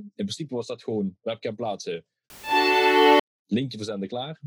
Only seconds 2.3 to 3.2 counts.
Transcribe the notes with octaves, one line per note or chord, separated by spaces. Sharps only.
D4 F#4 A4 A5